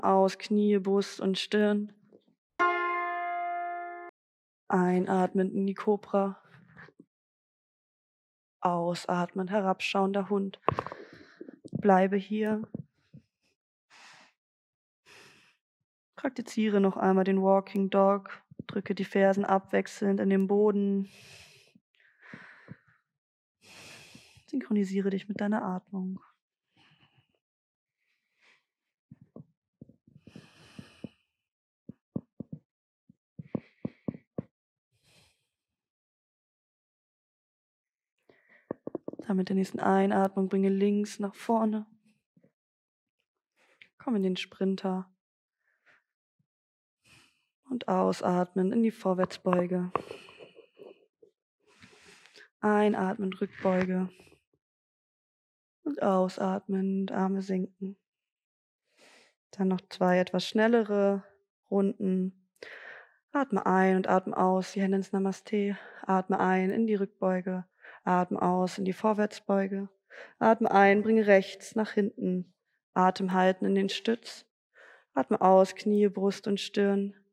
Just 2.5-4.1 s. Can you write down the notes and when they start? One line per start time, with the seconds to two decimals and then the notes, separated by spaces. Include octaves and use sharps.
2.59 F4 G#4